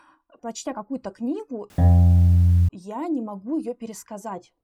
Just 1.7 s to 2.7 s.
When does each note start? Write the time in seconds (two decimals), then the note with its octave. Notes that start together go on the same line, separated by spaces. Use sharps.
1.78 F2